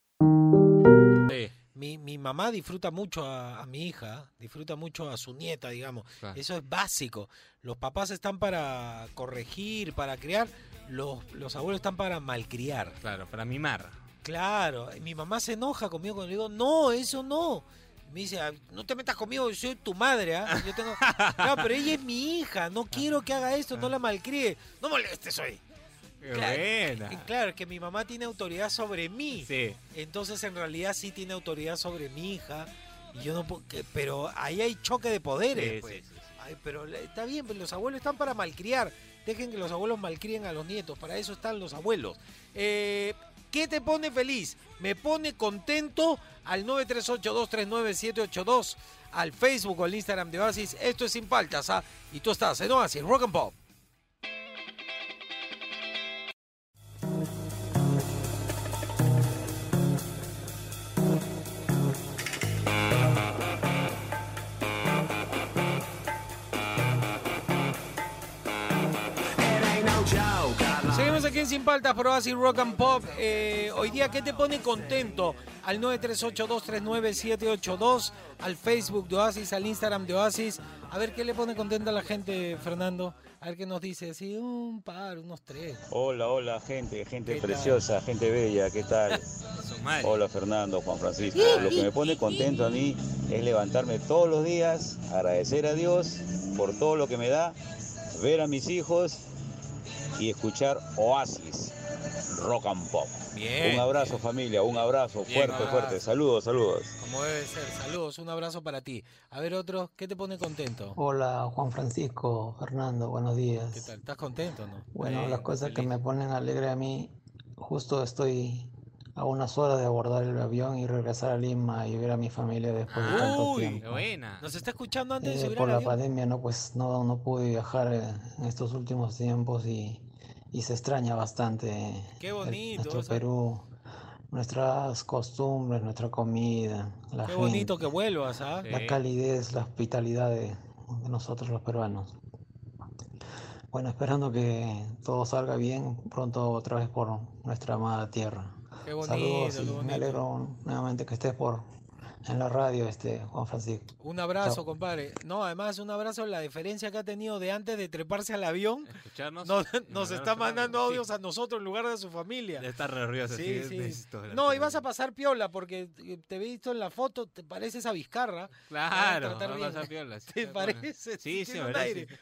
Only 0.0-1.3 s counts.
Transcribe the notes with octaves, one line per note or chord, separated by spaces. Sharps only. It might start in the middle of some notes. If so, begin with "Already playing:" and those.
D#3
G3
B2 A#4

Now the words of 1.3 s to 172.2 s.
Sí. Mi, mi mamá disfruta mucho a, a mi hija, disfruta mucho a su nieta, digamos. Claro. Eso es básico. Los papás están para corregir, para criar, los, los abuelos están para malcriar. Claro, para mimar. Claro, mi mamá se enoja conmigo cuando le digo, no, eso no. Me dice, "Ah, no te metas conmigo, yo soy tu madre, ¿ah? Yo tengo... Claro, pero ella es mi hija, no quiero que haga esto, no la malcríe. No molestes hoy. Claro, buena. eh, Claro, que mi mamá tiene autoridad sobre mí. Sí. Entonces, en realidad, sí tiene autoridad sobre mi hija. Y yo no puedo. Pero ahí hay choque de poderes. Sí, pues. sí, Ay, pero está bien, pero los abuelos están para malcriar. Dejen que los abuelos malcríen a los nietos. Para eso están los abuelos. Eh, ¿Qué te pone feliz? Me pone contento al 938-239-782, al Facebook o al Instagram de Oasis. Esto es Sin Paltas, ¿ah? Y tú estás en Oasis, Rock and Pop. Aquí en Sin Paltas por Oasis Rock and Pop. Eh, hoy día, ¿qué te pone contento? Al 938-239-782, al Facebook de Oasis, al Instagram de Oasis. A ver qué le pone contento a la gente, Fernando. A ver qué nos dice. Sí, un par, unos tres. Hola, hola, gente, gente preciosa, gente bella, ¿qué tal? Hola, Fernando, Juan Francisco. Lo que me pone contento a mí es levantarme todos los días, agradecer a Dios por todo lo que me da, ver a mis hijos y escuchar Oasis, Rock and Pop. Bien. Un abrazo, familia, un abrazo Bien, fuerte, fuerte. Saludos, saludos. Como debe ser. Saludos, un abrazo para ti. A ver, otro, ¿qué te pone contento? Hola Juan Francisco, Fernando, buenos días. ¿Qué tal? ¿Estás contento o no? Bueno, las cosas que me ponen alegre a mí, justo estoy a unas horas de abordar el avión y regresar a Lima y ver a mi familia después de tanto Uy, tiempo. buena. Nos está escuchando antes de Eh, subir por al la avión. pandemia no pues no, no pude viajar eh, en estos últimos tiempos y, y se extraña bastante Qué el- bonito, nuestro o sea- Perú, nuestras costumbres, nuestra comida, la Qué gente, bonito que vuelvas, ¿ah? la calidez, la hospitalidad de, de nosotros los peruanos. Bueno, esperando que todo salga bien pronto otra vez por nuestra amada tierra. Qué bonito, Saludos qué bonito. me alegro nuevamente que estés por en la radio, este Juan Francisco. Un abrazo, Chao. compadre. No, además un abrazo la diferencia que ha tenido de antes de treparse al avión. Escucharnos. Nos, está mandando audio. audios a nosotros en lugar de a su familia. De estar re orgulloso, Sí, sí, No, y vas a pasar piola porque te he visto en la foto, te pareces a Vizcarra. Claro, a tratar va a piola, sí, ¿Te parece? Sí, sí, verdad, aire. sí.